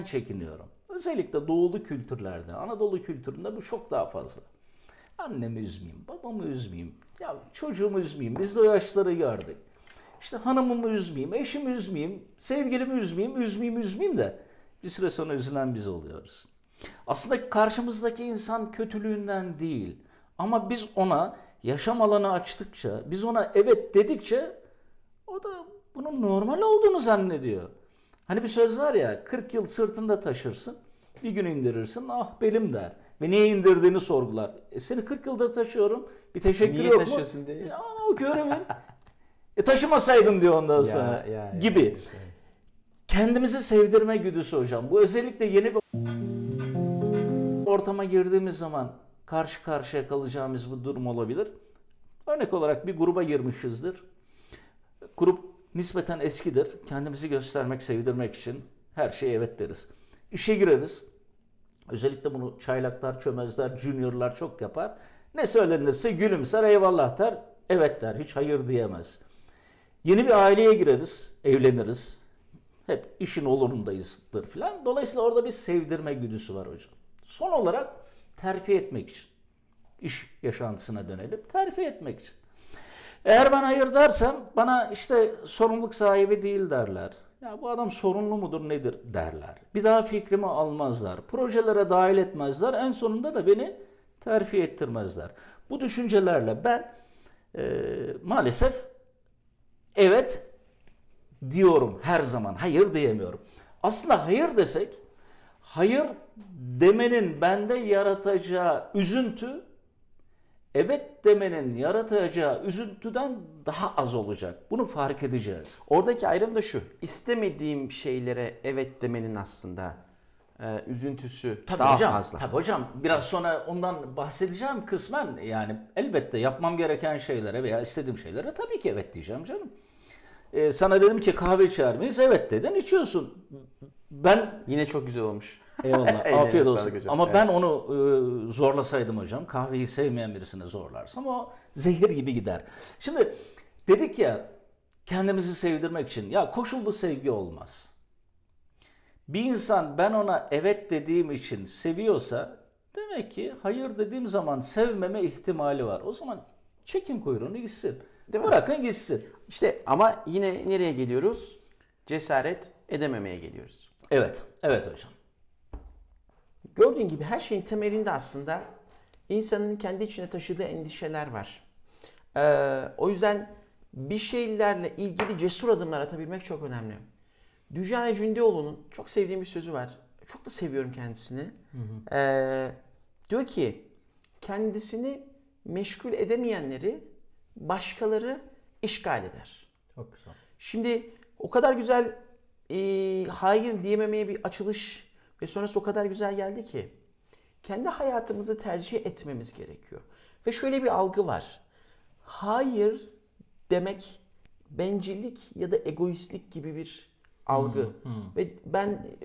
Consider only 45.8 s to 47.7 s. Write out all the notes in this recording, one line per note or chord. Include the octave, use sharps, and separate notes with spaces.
A#2
G3
C3
F3
G#3
C4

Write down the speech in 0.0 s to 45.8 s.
çekiniyorum. Özellikle doğulu kültürlerde, Anadolu kültüründe bu çok daha fazla. Annemi üzmeyeyim, babamı üzmeyeyim, ya çocuğumu üzmeyeyim, biz de o yaşları gördük. İşte hanımımı üzmeyeyim, eşimi üzmeyeyim, sevgilimi üzmeyeyim, üzmeyeyim, üzmeyeyim de bir süre sonra üzülen biz oluyoruz. Aslında karşımızdaki insan kötülüğünden değil ama biz ona yaşam alanı açtıkça, biz ona evet dedikçe o da bunun normal olduğunu zannediyor. Hani bir söz var ya 40 yıl sırtında taşırsın bir gün indirirsin ah belim der. Ve niye indirdiğini sorgular. E seni 40 yıldır taşıyorum bir teşekkür Niye yok mu? taşıyorsun diye. Ya o görevin. e taşımasaydın diyor ondan sonra. ya, ya, gibi. evet, evet. Kendimizi sevdirme güdüsü hocam. Bu özellikle yeni bir